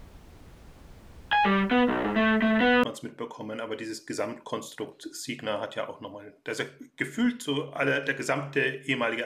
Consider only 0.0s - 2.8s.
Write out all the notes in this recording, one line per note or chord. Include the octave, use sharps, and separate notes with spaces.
G#5
G3
B3
B1
G#2
A3
A3
B3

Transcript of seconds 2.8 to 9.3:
man es mitbekommen. Aber dieses Gesamtkonstrukt Signa hat ja auch nochmal, das ist ja gefühlt der gesamte ehemalige